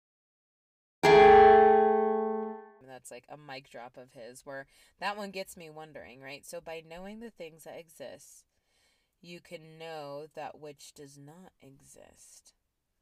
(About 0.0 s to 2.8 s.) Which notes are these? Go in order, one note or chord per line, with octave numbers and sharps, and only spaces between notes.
A3 G#4 G5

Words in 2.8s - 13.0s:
but That's like a mic drop of his, where that one gets me wondering, right? So, by knowing the things that exist, you can know that which does not exist,